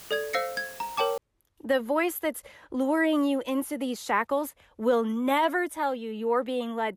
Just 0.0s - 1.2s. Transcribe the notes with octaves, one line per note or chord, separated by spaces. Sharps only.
A4 D5 G#6
C5 F5 E6 A#6 C7 C#7
G#6
A#5
A#4 C#5 G5 A5 D6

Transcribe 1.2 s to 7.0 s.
The voice that's luring you into these shackles will never tell you you're being led